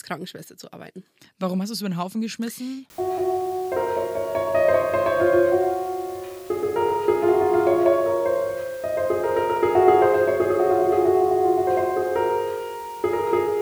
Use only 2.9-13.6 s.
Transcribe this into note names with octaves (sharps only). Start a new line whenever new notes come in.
F#4
F#4
C5
A#4
C#5
C#5
C#5
D#5
C5
C#5
C5
C#5
F4
F4
F#4
G#4
G#4
A#4
A#4
G#4
F4
F#4
F4
F4
C#5
C#5
A#4
C5
D#5
C5
G#4
A#4
A#4
A#4
G#4
F#4
G#4
C5
C5
C#5
G#4
G#4
F#4
F4
F#4
G#4
F#4
F4
F#4
F4
F#4
C5
C5
G#4
A#4
G#4
A#4
G#4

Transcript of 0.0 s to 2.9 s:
Krankenschwester zu arbeiten. Warum hast du es über den Haufen geschmissen?